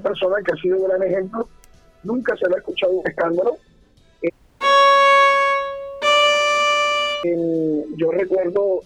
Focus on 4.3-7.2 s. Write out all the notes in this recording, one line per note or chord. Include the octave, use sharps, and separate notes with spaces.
C#5
D5